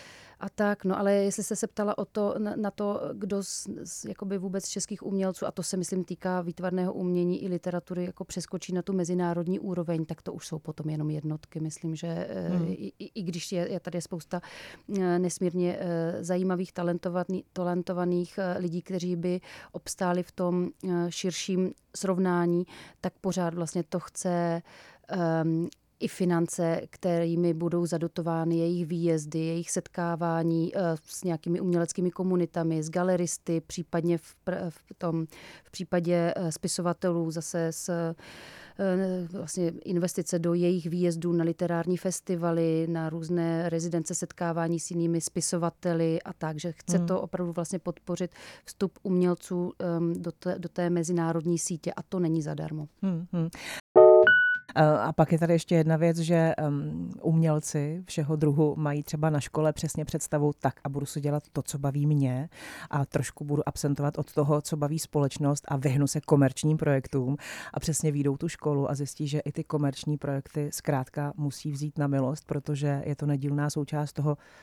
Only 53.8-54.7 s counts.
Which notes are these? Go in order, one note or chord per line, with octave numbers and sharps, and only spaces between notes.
F#4 A4 D#5
F#6